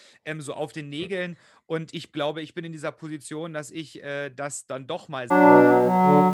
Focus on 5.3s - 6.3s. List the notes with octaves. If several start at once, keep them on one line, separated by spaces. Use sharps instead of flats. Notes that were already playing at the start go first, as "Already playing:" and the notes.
Already playing: F#3 D4
B2
F#3
F#3
D3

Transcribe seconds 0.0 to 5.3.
ähm, so auf den Nägeln. Und ich glaube, ich bin in dieser Position, dass ich äh, das dann doch mal